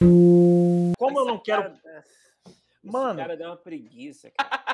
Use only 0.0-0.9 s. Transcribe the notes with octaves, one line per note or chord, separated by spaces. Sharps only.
F3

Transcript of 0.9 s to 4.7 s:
Como eu não quero. Mano. Esse cara deu uma preguiça, cara.